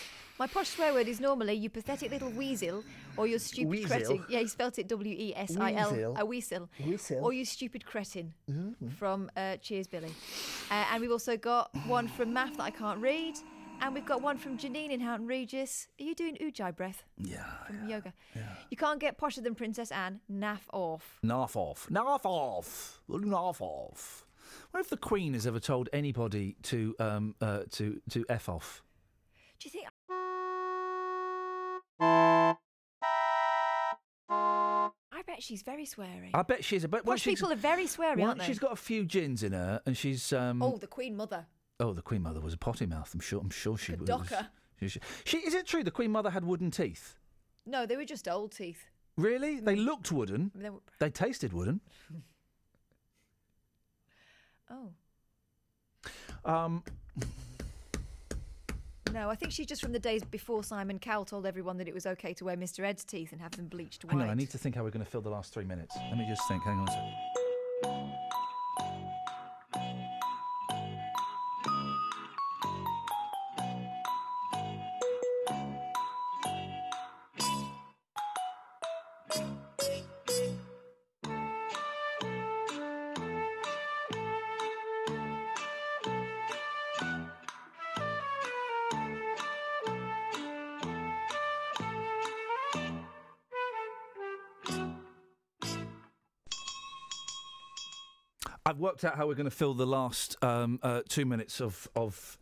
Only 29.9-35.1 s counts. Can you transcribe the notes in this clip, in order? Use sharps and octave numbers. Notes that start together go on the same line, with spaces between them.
F#4
E3 E4 A5 C6
E5 G5 A#5 B5
G#3 F4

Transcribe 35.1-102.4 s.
I bet she's very sweary. I bet she's a bit. Posh people are very sweary, aren't they? She's got a few gins in her, and she's um. Oh, the Queen Mother. Oh, the Queen Mother was a potty mouth. I'm sure. I'm sure she a was. docker. She, she, she- is it true the Queen Mother had wooden teeth? No, they were just old teeth. Really? They looked wooden. They were- They tasted wooden. Oh. Um. No, I think she's just from the days before Simon Cowell told everyone that it was okay to wear Mr. Ed's teeth and have them bleached white. Hang on. I need to think how we're going to fill the last three minutes. Let me just think. Hang on a second. Worked out how we're going to fill the last um, uh, two minutes of, of